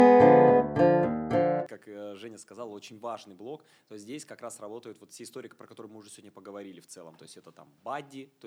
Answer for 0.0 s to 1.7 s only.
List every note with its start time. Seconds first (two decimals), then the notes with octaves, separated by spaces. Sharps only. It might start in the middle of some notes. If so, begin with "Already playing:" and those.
Already playing: G#3 B3
0.20 D3 F3
0.48 D2
0.76 D3 F3
1.03 D#2
1.31 D3 F3